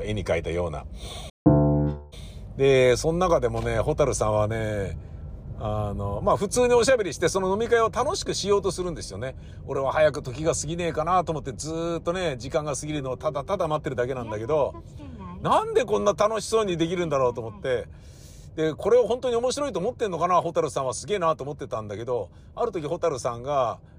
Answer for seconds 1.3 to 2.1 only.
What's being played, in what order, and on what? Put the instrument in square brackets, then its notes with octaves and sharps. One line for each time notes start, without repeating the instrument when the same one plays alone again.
[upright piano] D2